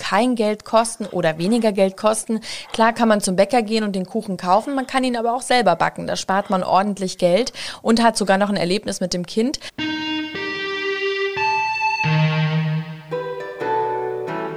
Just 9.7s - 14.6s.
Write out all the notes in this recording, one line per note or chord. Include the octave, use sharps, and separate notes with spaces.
D#4
G4
A5
D#3
G4 B4
D5
B2 F#3 D4 F#4 A4 B4
E3 G3 A3 C#4